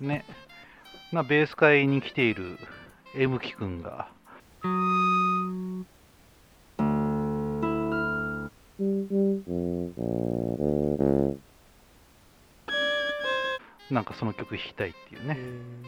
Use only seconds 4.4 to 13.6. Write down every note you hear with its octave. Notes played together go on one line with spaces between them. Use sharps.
F#3 D#6
D2
E4
F6
G3
G3
F2
A#1
D2
C#2
D5 G#6
C5 G#6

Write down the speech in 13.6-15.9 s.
なんかその曲弾きたいっていうね、